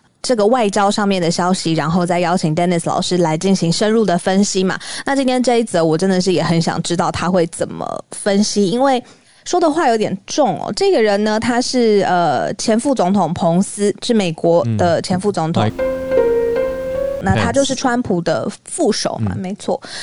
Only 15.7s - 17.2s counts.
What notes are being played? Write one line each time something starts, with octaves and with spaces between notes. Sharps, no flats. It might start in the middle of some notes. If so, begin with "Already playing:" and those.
Already playing: F2
C5
C5
A#4
C5
C#5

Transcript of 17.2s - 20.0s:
那他就是川普的副手嘛，没错。